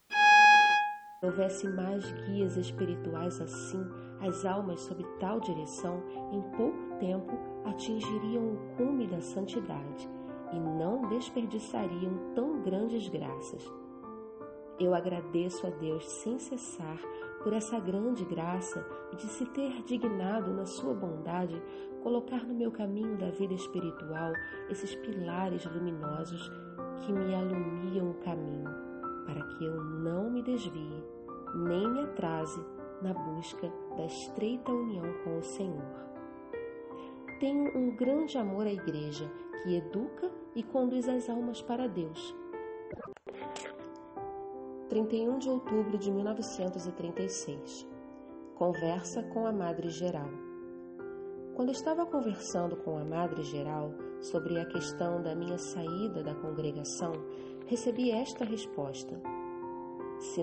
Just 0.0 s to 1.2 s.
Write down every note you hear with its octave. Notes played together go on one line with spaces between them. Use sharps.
G#5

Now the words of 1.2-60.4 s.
houvesse mais guias espirituais assim, as almas sob tal direção, em pouco tempo atingiriam o cume da santidade e não desperdiçariam tão grandes graças. Eu agradeço a Deus sem cessar por essa grande graça de se ter dignado na sua bondade colocar no meu caminho da vida espiritual esses pilares luminosos que me alumiam o caminho para que eu não me desvie nem me atrase na busca da estreita união com o Senhor. Tenho um grande amor à Igreja que educa e conduz as almas para Deus. 31 de outubro de 1936 Conversa com a Madre Geral. Quando estava conversando com a Madre Geral sobre a questão da minha saída da congregação, recebi esta resposta: Se